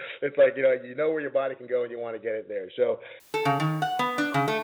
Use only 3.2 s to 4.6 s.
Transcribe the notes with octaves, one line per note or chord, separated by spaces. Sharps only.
A4
C#3
D#3
F#5
B3
D4
C#3
A3